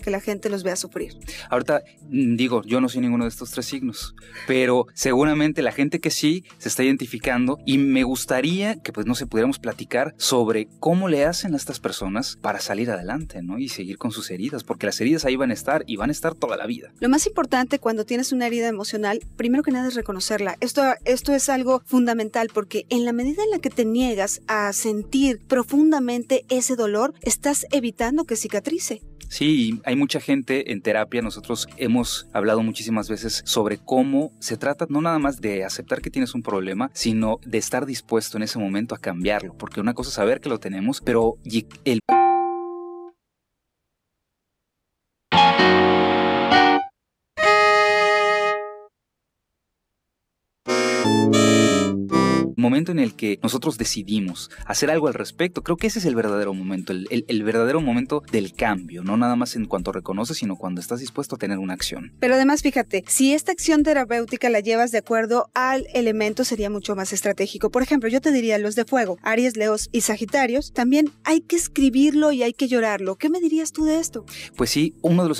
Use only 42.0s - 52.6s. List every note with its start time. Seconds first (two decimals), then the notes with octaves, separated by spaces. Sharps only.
42.09 F4 G5
45.33 F2 A#3 C#4 G#5 A5
45.59 F#2 D#4 F#4
46.52 D4 F#4 A#4 F#5 G5
47.39 G#4 D#5
50.68 B2 A#3 C4 D#4
51.04 A2 C#3 A5
51.33 E4 D5 D#5
51.71 G2
52.12 C2 E3 G3 D6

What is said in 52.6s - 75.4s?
momento en el que nosotros decidimos hacer algo al respecto, creo que ese es el verdadero momento, el, el verdadero momento del cambio, no nada más en cuanto reconoces, sino cuando estás dispuesto a tener una acción. Pero además, fíjate, si esta acción terapéutica la llevas de acuerdo al elemento, sería mucho más estratégico. Por ejemplo, yo te diría los de fuego, Aries, Leo, y Sagitarios, también hay que escribirlo y hay que llorarlo. ¿Qué me dirías tú de esto? Pues sí, uno de los